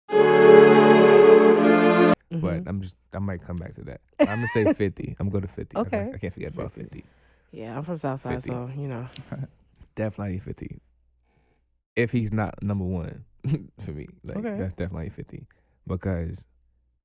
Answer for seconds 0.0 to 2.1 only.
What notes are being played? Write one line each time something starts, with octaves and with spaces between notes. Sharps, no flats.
D3 F#3 A3 G#4
F3 A3 D4 F4